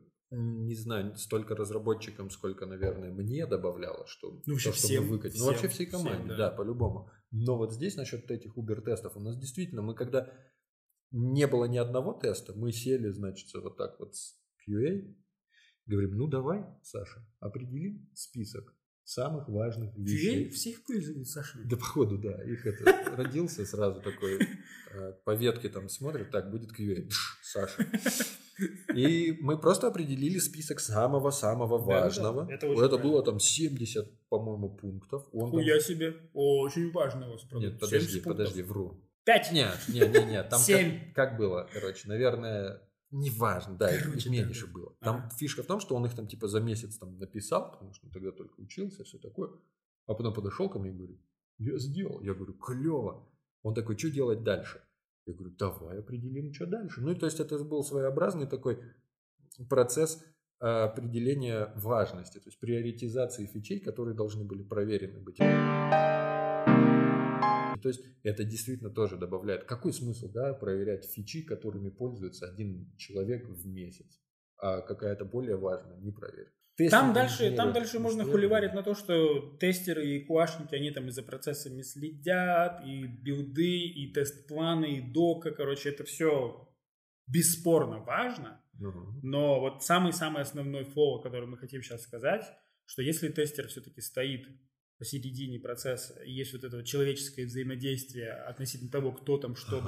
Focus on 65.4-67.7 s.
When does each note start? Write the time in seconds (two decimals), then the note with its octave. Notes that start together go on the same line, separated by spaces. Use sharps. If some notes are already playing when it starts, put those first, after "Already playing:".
Already playing: D3 G3 A#3 D5
65.92 D#5 G5
66.67 C3 D#3 G3 A#3
67.42 G#5 C6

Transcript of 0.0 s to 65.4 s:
не знаю, столько разработчикам, сколько, наверное, мне добавляло, что Ну, вообще то, что всем, мы выкатили. всем, ну, вообще всей всем, команде, да. да. по-любому. Но вот здесь насчет этих Uber-тестов, у нас действительно, мы когда не было ни одного теста, мы сели, значит, вот так вот с QA, говорим, ну давай, Саша, определим список самых важных вещей. всех зовут Саша. Да, походу, да. Их это родился сразу такой, э, по ветке там смотрит, так, будет QA, Саша. И мы просто определили список самого-самого важного. да, это это правильно. было там 70, по-моему, пунктов. Он там- Хуя себе. Очень важно у вас продукт. Нет, подожди, 70 пунктов. подожди, вру. Пять. Нет, нет, нет, нет. Там Семь. как, как было, короче, наверное, неважно, да, их- Короче, их меньше да, было. Там Ага. фишка в том, что он их там типа за месяц там написал, потому что он тогда только учился, все такое. А потом подошел ко мне и говорит, я сделал. Я говорю, клево. Он такой, что делать дальше? Я говорю, давай определим, что дальше. Ну, и то есть это был своеобразный такой процесс э, определения важности, то есть приоритизации фичей, которые должны были проверены быть.